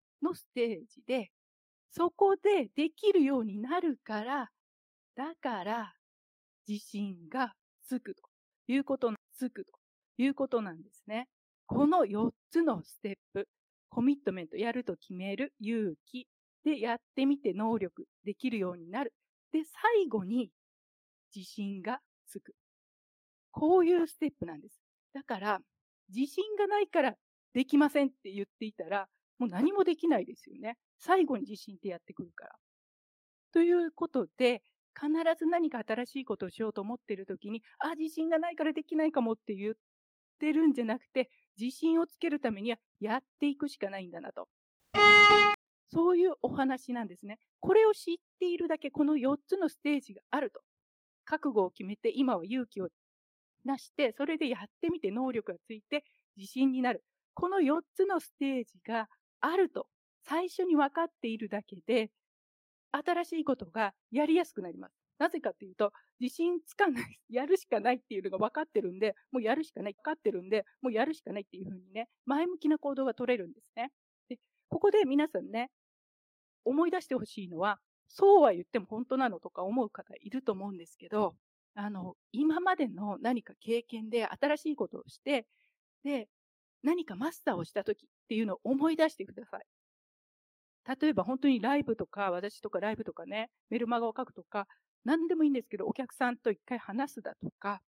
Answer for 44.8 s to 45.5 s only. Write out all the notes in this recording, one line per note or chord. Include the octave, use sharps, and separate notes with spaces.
G#4